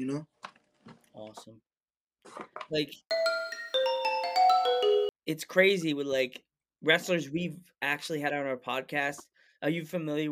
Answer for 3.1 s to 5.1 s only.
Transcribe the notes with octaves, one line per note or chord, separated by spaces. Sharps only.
E5
F6
A#6
C5
A#5
A5
F5
F#5
E6
B4
G#4